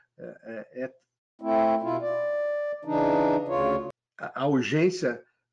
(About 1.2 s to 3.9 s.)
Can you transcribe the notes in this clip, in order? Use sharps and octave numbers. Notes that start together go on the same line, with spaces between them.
A3 C4 E4
B2 E4 F4
D5
C#3 E3 D4 D#4
D2 C#3 F4 C#5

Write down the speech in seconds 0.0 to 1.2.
é, é, é